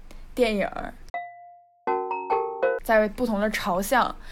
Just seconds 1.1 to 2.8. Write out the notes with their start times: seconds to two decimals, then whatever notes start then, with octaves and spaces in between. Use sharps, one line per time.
1.14 F5
1.87 C#4 F#4 A#4 A5
2.11 A#5
2.30 G4 A4 A#4 G5 A5
2.62 F4 A#4 C5 F5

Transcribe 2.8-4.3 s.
在不同的朝向，